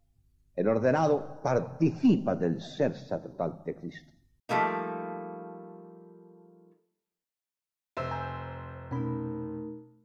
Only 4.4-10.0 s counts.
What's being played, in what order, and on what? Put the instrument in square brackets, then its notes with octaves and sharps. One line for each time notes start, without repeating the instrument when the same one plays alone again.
[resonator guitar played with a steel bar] F3 G3 A3 A#3 D#4
[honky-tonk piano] F1 C5 E6 [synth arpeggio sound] E5
[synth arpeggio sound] G#5 A#5 G6
[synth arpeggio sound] B2 C#4 B5 [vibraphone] A3 D#4 A#4